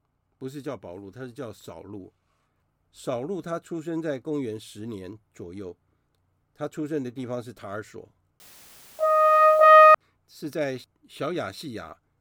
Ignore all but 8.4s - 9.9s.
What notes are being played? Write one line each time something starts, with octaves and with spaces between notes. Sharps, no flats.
D#5
D#5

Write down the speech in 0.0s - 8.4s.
不是叫保禄，他是叫扫禄。扫禄他出生在公元十年左右，他出生的地方是塔尔索，